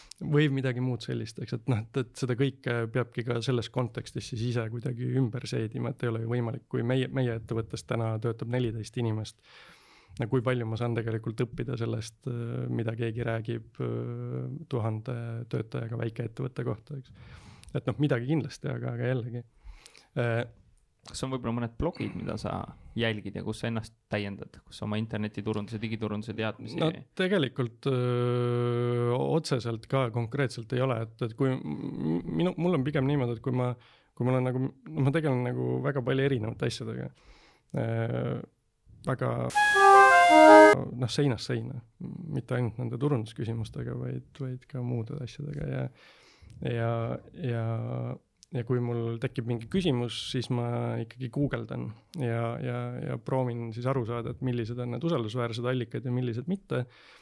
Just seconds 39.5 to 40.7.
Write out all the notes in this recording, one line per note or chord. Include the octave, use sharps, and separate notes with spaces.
G#5
G4
C5
F5
D#4
G#4